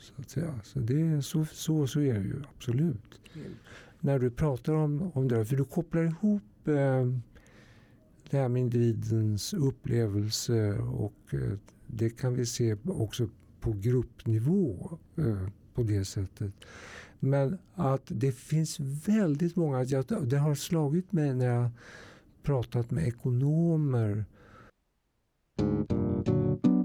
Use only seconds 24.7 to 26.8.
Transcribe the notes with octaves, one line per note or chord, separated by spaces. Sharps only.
D2 G#2
F1 G2 A#2
F#1 A#2 D3 F#3
F#3 B3 D4